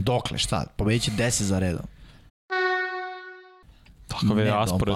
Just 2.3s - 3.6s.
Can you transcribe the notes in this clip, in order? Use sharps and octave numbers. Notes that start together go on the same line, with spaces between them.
F#4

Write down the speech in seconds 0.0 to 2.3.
Dokle, šta? Pobedit će deset za redom.